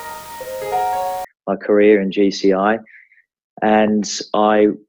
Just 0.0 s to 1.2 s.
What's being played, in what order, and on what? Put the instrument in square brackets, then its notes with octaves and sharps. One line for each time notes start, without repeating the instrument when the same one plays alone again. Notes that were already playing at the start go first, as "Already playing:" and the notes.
Already playing: [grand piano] A#4 D#5
[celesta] A#5
C5
[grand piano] G#4
[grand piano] A#4 [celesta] F#5
[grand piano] C#5
[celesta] F#5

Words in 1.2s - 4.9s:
my career in GCI, and I